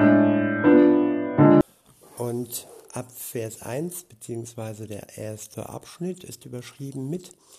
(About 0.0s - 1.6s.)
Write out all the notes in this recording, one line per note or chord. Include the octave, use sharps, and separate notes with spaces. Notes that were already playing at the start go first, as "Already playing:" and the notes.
Already playing: A2 G#3 D4
F3 B3 D4
D3 F3 G#3 D4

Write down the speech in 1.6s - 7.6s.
und ab Vers 1 beziehungsweise der erste Abschnitt ist überschrieben mit